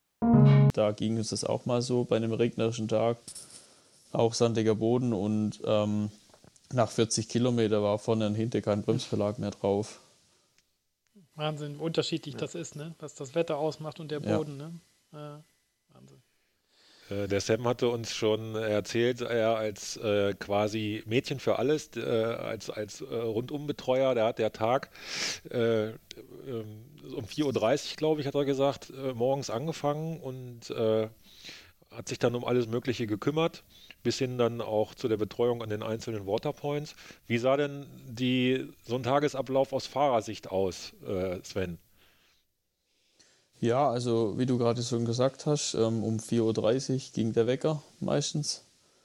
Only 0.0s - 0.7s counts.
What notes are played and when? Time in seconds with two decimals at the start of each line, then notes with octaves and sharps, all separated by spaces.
0.22 A#3
0.33 C#3 G#3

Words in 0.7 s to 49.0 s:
Da ging uns das auch mal so bei einem regnerischen Tag. Auch sandiger Boden und ähm, nach 40 Kilometer war vorne und hinten kein Bremsbelag mehr drauf. Wahnsinn, wie unterschiedlich ja. das ist, ne? was das Wetter ausmacht und der Boden. Ja. Ne? Äh, Wahnsinn. Äh, der Sam hatte uns schon erzählt, er als äh, quasi Mädchen für alles, äh, als, als äh, Rundumbetreuer, der hat der Tag äh, ähm, um 4.30 Uhr, glaube ich, hat er gesagt, äh, morgens angefangen und hat sich dann um alles Mögliche gekümmert, bis hin dann auch zu der Betreuung an den einzelnen Waterpoints. Wie sah denn die, so ein Tagesablauf aus Fahrersicht aus, Sven? Ja, also wie du gerade schon gesagt hast, ähm, um 4.30 Uhr ging der Wecker meistens.